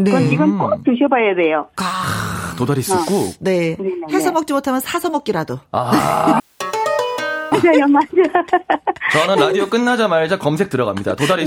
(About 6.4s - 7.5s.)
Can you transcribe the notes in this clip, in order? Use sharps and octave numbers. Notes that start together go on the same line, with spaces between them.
F#3
A4
D#5
B4
D#4